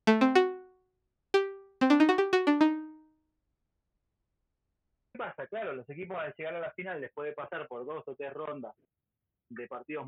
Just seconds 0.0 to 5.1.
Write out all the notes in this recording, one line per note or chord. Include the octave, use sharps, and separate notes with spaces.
A3
C4
F#4
G4
C4
D4
D#4
F#4
G4
F#4
D4
D#4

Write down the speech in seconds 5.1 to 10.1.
pasa? Claro, los equipos al llegar a la final, después de pasar por dos o tres rondas de partidos